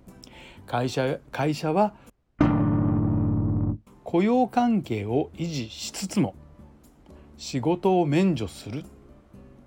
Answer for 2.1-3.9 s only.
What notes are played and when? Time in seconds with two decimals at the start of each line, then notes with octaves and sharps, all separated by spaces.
2.41 F#1 A2 D#3 D4